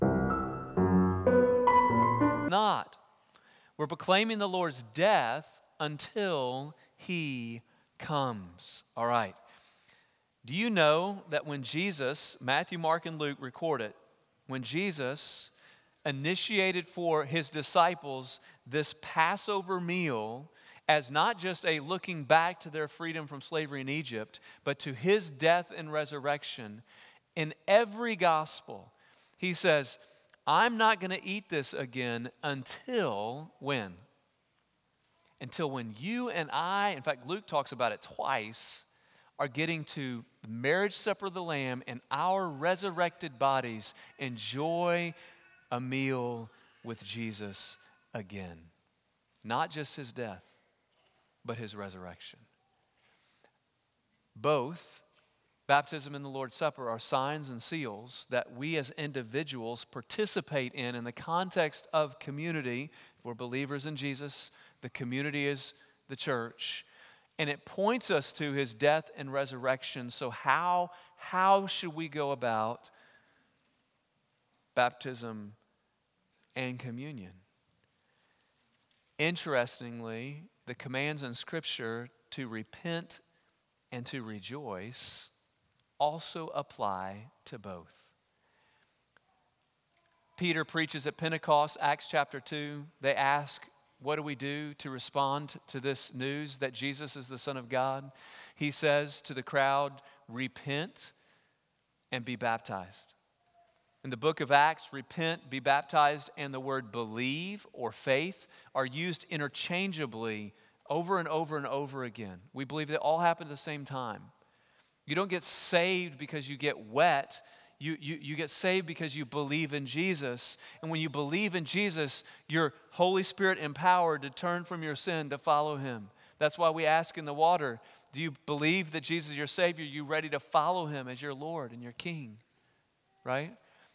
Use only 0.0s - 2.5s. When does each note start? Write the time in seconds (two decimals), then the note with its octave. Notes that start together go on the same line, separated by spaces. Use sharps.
0.02 C2
0.30 E6
0.77 F#2
1.27 B3
1.67 B5
1.90 A#2
2.02 C6
2.21 D4